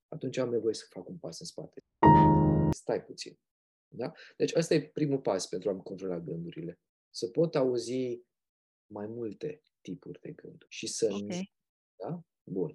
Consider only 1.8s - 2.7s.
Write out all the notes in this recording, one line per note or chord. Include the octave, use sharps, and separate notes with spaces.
F1 D#2 D#3 G#3 F4 A#5